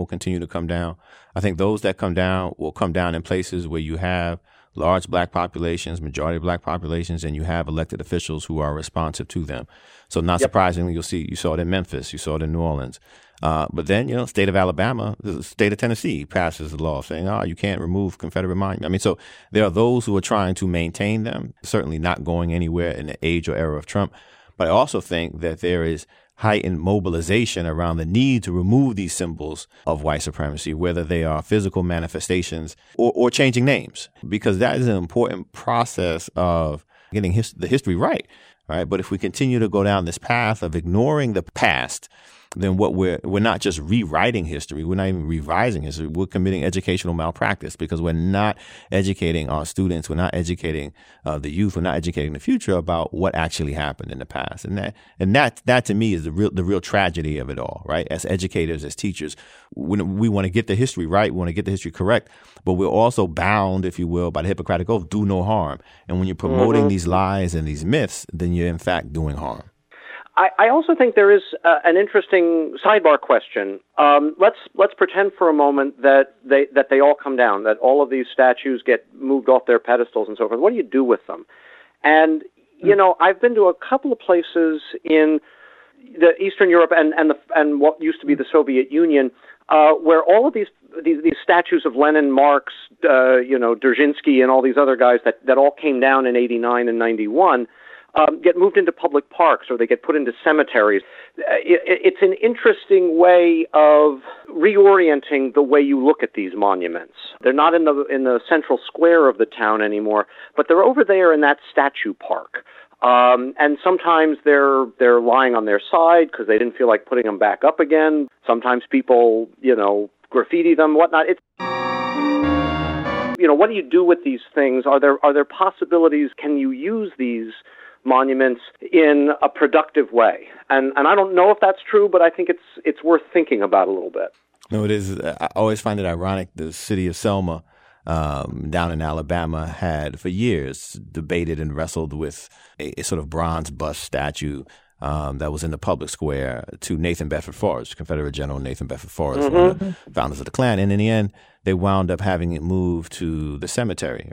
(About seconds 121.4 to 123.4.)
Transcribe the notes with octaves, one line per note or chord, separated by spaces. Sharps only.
E2 B2 F#3 C4 C#5 A#5 D6
A3 D4 C5
D#2 C#5 F5
C#3
G2 A#2 B3 C#5 D5